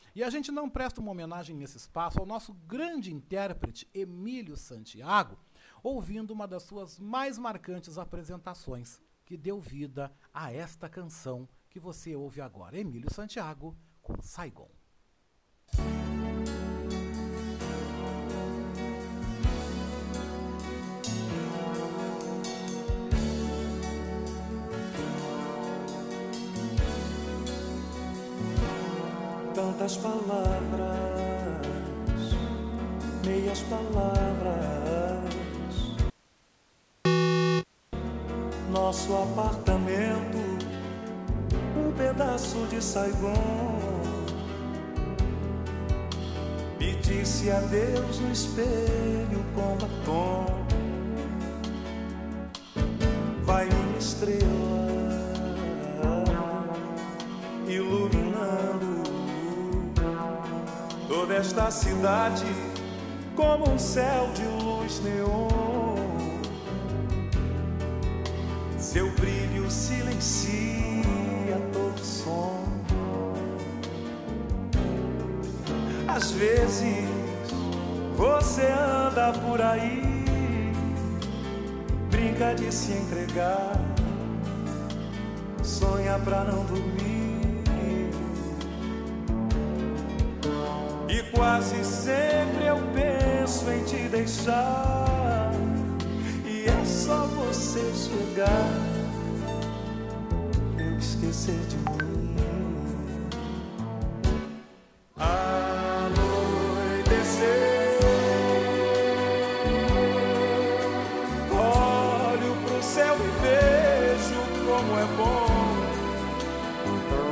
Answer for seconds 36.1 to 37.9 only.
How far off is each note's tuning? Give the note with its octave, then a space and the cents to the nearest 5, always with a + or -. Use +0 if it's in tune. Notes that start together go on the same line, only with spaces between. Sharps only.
E3 +0 F#4 +0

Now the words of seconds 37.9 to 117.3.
nosso apartamento, um pedaço de Saigon. Me disse adeus no espelho com batom. Vai minha estrela, iluminando toda esta cidade como um céu de luz neon. Seu brilho silencia todo som. Às vezes você anda por aí, brinca de se entregar, sonha pra não dormir. Quase sempre eu penso em te deixar é só você chegar, eu esquecer de mim. Anoitecer, céu e vejo como é bom